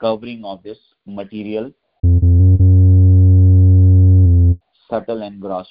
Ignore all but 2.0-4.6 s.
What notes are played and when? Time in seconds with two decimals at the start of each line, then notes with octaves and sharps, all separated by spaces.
2.03 F2
2.22 F2
2.40 F#2
2.59 F#2
4.26 F2